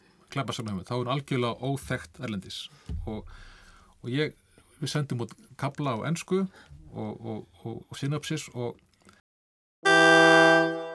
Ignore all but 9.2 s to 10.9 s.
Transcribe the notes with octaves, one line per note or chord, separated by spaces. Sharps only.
E3 G4